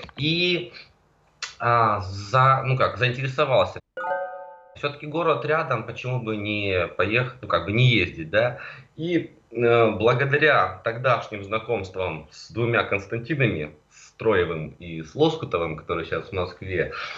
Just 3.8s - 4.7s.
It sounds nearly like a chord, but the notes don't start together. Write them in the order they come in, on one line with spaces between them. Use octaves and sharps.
C5 D#6 A5 F#5 C#5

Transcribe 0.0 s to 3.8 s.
И а, за, ну как, заинтересовался.